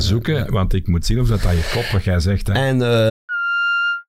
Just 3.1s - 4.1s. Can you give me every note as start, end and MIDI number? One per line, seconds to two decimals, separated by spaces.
3.31 3.98 89